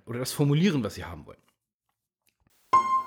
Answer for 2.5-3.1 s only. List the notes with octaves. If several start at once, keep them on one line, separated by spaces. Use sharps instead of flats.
C6